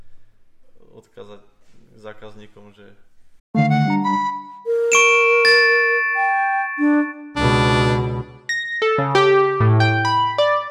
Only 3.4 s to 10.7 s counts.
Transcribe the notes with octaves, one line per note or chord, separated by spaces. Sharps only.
D3 D#3 A3 F5
F#5
G3 D4 A#5
B5
A#4
C#6 D7 E7
A6
G5
D4
C#2 B2 D4
A#6
A4
C#3
G4
A2
G5
B5
D5